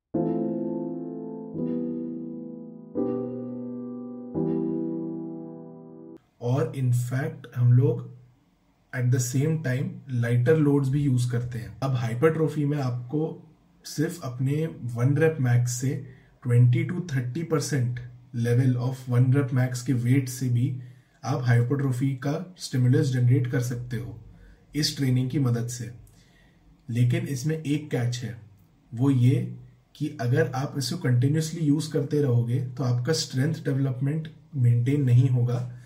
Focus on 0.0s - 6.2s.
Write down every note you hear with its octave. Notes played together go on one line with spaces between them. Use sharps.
E3 A3 C4 F4 C5
E3 G3 B3
B2 B3 D4 G4 C5
E3 G3 B3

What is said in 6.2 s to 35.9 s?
और इनफैक्ट हम लोग at the same time lighter loads भी यूज़ करते हैं। अब हाइपरट्रोफी में आपको सिर्फ़ अपने वन रेप मैक्स से 20 to 30 percent level of one rep max के वेट से भी आप हाइपरट्रोफी का स्टिमुलस जनरेट कर सकते हो इस ट्रेनिंग की मदद से। लेकिन इसमें एक कैच है। वो ये कि अगर आप इसको कंटिन्यूसली यूज़ करते रहोगे तो आपका स्ट्रेंथ डेवलपमेंट मेंटेन नहीं होगा,